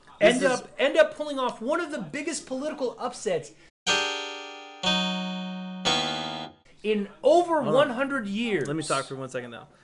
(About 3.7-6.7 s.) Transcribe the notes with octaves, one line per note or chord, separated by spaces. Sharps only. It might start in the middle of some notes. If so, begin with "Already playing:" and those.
D4 G4 G#4 A#4 F#5 G5
F#3 D#4
D#2 A#3 B3 E4 C#6